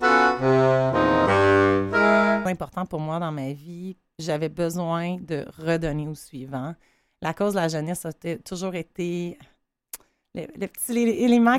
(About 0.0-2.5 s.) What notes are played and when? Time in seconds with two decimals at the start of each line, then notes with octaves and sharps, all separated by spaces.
0.02 B3 C#4 F4 F#4 A4 B4
0.40 C3
0.92 E2 A#2 D#3 F3 C4 D#4
1.27 G2
1.92 G#3 E4 A#4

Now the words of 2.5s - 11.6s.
important pour moi dans ma vie. J'avais besoin de redonner au suivant. La cause de la jeunesse a t- toujours été le, le petit élément